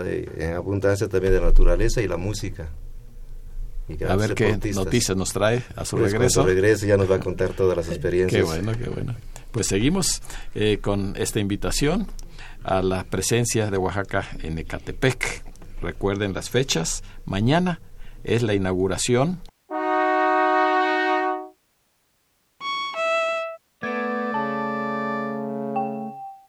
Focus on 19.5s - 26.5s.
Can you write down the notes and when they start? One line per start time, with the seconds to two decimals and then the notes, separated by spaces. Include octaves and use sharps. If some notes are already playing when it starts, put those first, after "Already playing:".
19.71 D#4 F#4
22.63 C#6
22.96 E5
23.83 A3 B3 D5 G#6 D7
24.34 C#3 A5
25.76 G5